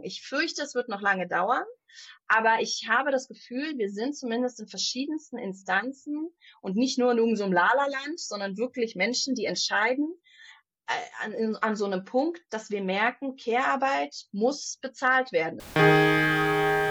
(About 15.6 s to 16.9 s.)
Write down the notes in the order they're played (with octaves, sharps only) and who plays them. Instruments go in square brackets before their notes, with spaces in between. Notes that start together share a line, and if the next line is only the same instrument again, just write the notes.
[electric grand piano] D#3 G#4